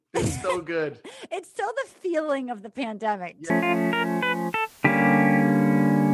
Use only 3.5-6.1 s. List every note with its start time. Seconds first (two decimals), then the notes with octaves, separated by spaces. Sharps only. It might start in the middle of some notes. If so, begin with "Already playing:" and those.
Already playing: F3 A3 C#4
3.63 F4
3.93 A#4
4.23 B4
4.54 A4
4.84 D3 G3 A#3 C#4 G4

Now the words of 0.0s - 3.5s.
It's so good. it's still the feeling of the pandemic, too.